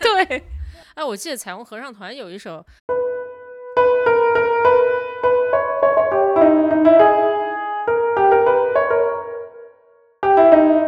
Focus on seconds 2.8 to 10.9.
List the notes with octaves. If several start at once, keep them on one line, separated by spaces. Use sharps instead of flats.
B4
B4
A#4
A#4
B4
B4
C#5
C#5
C#5
G4
E4
D#4
D#4
E4
G#4
A#4
G4
A#4
B4
C#5
A#4
G4
E4
D#4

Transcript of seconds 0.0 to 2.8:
对，哎，我记得彩虹合唱团有一首